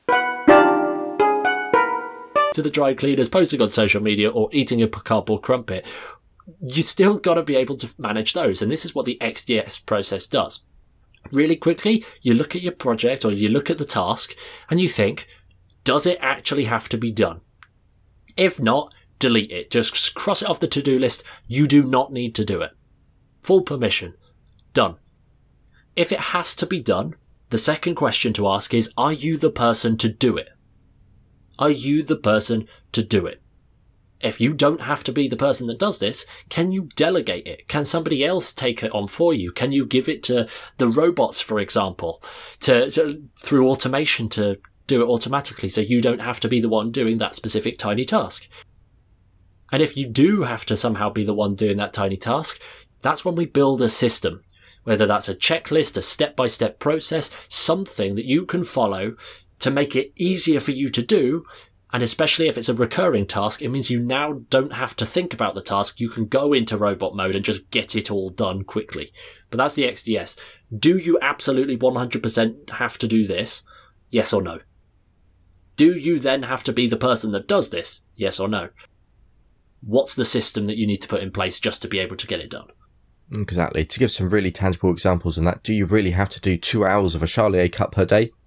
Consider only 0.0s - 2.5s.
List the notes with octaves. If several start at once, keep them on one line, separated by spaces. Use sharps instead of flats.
B4 F#5
D4 D#4 F4 G4 D5 A5
G#4
F#5
A#4 B4
D5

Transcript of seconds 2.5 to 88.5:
to the dry cleaners, posting on social media, or eating a cardboard crumpet you still got to be able to manage those. And this is what the XDS process does. Really quickly, you look at your project or you look at the task and you think, does it actually have to be done? If not, delete it. Just cross it off the to do list. You do not need to do it. Full permission. Done. If it has to be done, the second question to ask is, are you the person to do it? Are you the person to do it? if you don't have to be the person that does this, can you delegate it? Can somebody else take it on for you? Can you give it to the robots, for example, to, to, through automation to do it automatically so you don't have to be the one doing that specific tiny task? And if you do have to somehow be the one doing that tiny task, that's when we build a system. Whether that's a checklist, a step by step process, something that you can follow to make it easier for you to do and especially if it's a recurring task, it means you now don't have to think about the task. You can go into robot mode and just get it all done quickly. But that's the XDS. Do you absolutely 100% have to do this? Yes or no? Do you then have to be the person that does this? Yes or no? What's the system that you need to put in place just to be able to get it done? Exactly. To give some really tangible examples on that, do you really have to do two hours of a Charlier cut per day?